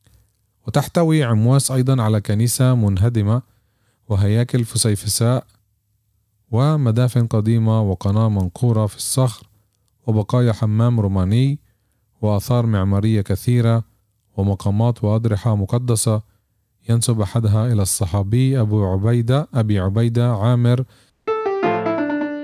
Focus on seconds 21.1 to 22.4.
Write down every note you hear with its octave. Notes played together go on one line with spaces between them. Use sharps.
A4
G4
A2 F3 A3 F4
E4
D4
D4
D4